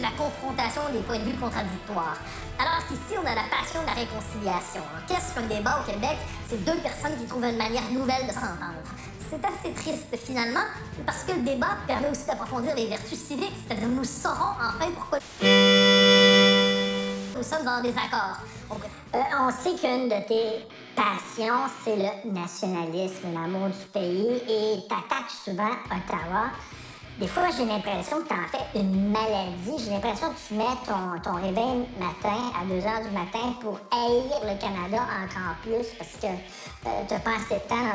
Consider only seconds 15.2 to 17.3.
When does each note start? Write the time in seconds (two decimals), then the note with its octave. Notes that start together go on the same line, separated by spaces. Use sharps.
15.42 G3 B4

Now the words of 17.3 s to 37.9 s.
nous sommes en désaccord. Euh, on sait qu'une de tes passions, c'est le nationalisme, l'amour du pays, et t'attaques souvent Ottawa. Des fois, j'ai l'impression que tu en fais une maladie. J'ai l'impression que tu mets ton, ton réveil matin à 2 h du matin pour haïr le Canada encore plus parce que euh, tu as pas assez de temps dans